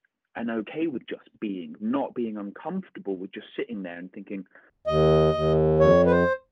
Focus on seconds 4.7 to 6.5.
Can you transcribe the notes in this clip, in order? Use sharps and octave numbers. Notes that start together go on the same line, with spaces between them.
D#2 D#5
D#2
F2 C#5
B4
C5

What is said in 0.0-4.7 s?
And okay with just being, not being uncomfortable with just sitting there and thinking,